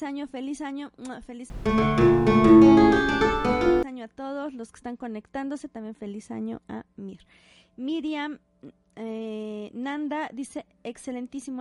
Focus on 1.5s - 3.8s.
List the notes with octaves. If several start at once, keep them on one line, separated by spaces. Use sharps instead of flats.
A3
D3
A#2
A3
A2
C#4
G#4
G4
D4
A4
B3
F4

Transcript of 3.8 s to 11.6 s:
año a todos los que están conectándose, también feliz año a Mir. Miriam eh, Nanda dice, excelentísimo